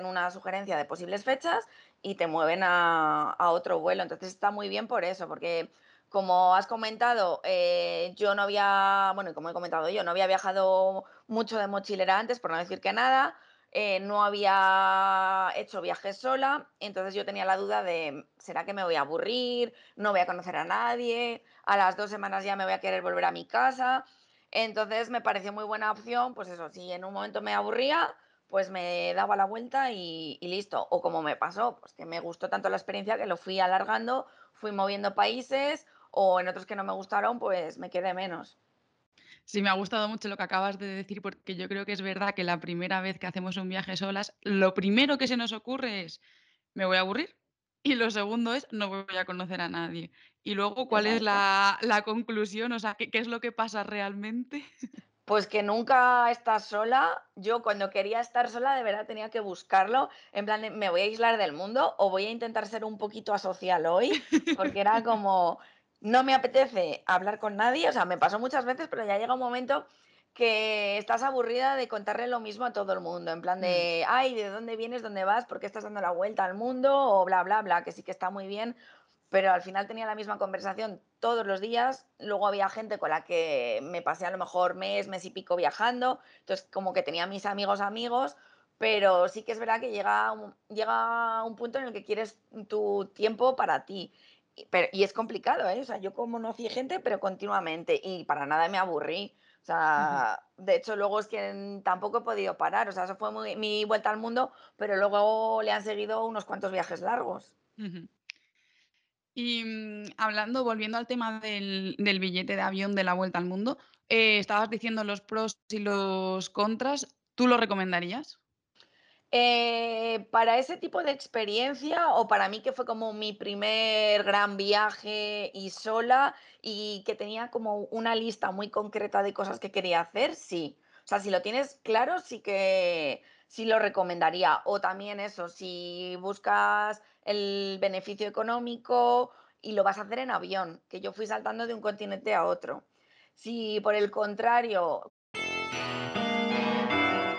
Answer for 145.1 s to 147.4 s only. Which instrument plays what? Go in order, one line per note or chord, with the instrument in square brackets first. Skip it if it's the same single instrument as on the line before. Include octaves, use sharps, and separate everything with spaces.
[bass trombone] F1 [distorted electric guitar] A4 [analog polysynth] C7
[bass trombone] E2 [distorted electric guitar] B2 [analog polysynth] F#6
[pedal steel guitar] G#3 A#3 D4 [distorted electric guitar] F5
[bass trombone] B2 [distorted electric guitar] B4 G#5
[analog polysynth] G2 F#3 D4 [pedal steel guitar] E4 F#4 [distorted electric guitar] F5